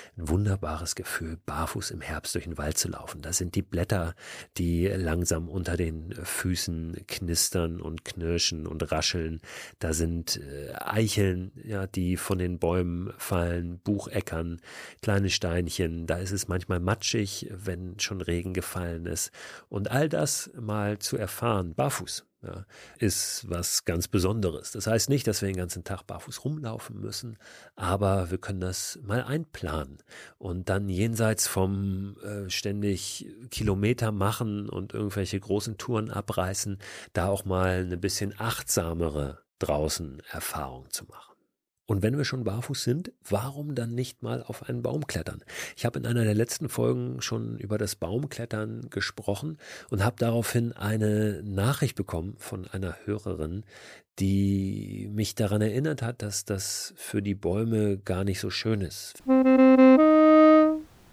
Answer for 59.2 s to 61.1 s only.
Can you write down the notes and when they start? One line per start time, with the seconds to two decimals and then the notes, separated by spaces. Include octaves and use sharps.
59.28 C4
59.44 C4
59.58 C4
59.77 C4
59.97 D#4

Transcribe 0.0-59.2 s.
ein wunderbares Gefühl, barfuß im Herbst durch den Wald zu laufen. Da sind die Blätter, die langsam unter den Füßen knistern und knirschen und rascheln. Da sind äh, Eicheln, ja, die von den Bäumen fallen, Bucheckern, kleine Steinchen. Da ist es manchmal matschig, wenn schon Regen gefallen ist. Und all das mal mal zu erfahren, barfuß, ja, ist was ganz Besonderes. Das heißt nicht, dass wir den ganzen Tag barfuß rumlaufen müssen, aber wir können das mal einplanen und dann jenseits vom äh, ständig Kilometer machen und irgendwelche großen Touren abreißen, da auch mal eine bisschen achtsamere draußen Erfahrung zu machen. Und wenn wir schon barfuß sind, warum dann nicht mal auf einen Baum klettern? Ich habe in einer der letzten Folgen schon über das Baumklettern gesprochen und habe daraufhin eine Nachricht bekommen von einer Hörerin, die mich daran erinnert hat, dass das für die Bäume gar nicht so schön ist,